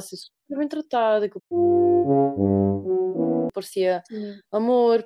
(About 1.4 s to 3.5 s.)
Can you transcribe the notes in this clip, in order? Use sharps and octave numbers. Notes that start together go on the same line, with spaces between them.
G2 F4
C#3
G2
F#3
E3 A#3 B3 C#4 E4